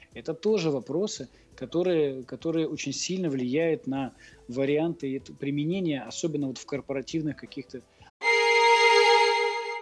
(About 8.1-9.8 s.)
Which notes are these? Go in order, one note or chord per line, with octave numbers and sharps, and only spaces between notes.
G#4 A#4 C7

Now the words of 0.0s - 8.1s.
Это тоже вопросы, которые, которые очень сильно влияют на варианты применения, особенно вот в корпоративных каких-то